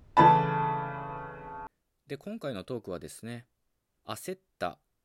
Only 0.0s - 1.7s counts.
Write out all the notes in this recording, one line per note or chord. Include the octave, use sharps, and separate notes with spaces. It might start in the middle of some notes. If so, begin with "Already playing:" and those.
C#3 E3 A3 A5 B5